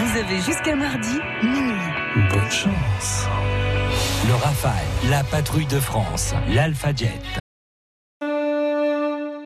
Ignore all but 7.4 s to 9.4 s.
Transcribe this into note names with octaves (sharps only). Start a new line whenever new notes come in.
D4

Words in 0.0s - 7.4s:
Vous avez jusqu'à mardi, minuit. Bonne chance. Le Rafale, la patrouille de France, l'Alpha Jet,